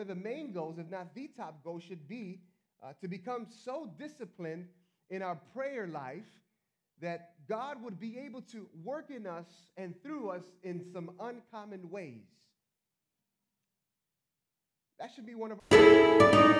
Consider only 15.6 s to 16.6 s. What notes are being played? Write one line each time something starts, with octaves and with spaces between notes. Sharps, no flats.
E4 G#4 A4
D5
D#4